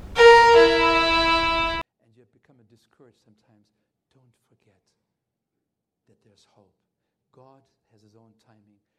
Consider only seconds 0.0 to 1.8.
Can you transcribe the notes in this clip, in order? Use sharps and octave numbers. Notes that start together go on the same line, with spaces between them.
A#4
E4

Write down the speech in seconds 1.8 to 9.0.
and you've become discouraged sometimes. Don't forget that there's hope. God has His own timing.